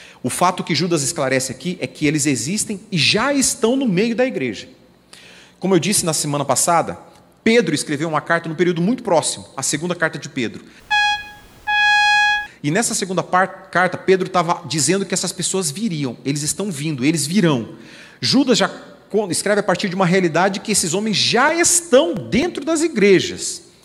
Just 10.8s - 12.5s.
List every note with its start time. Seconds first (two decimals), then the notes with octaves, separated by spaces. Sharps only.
10.91 G#5
11.70 G#5